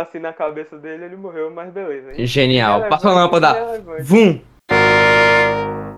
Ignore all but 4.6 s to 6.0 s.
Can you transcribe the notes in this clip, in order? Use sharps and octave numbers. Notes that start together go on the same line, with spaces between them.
G#1 F4 F#4 A#4 D5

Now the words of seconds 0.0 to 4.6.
assim na cabeça dele, ele morreu, mas beleza. hein? Genial. Passa a lâmpada. Vum!